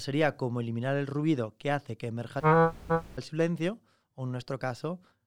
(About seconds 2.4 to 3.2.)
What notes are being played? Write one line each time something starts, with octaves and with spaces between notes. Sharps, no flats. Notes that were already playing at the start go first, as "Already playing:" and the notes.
D#3
E3
E3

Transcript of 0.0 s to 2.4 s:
sería como eliminar el ruido que hace que emerja